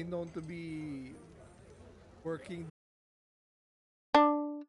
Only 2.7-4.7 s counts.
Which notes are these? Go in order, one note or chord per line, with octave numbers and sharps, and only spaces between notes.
D4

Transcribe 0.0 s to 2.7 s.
known to be working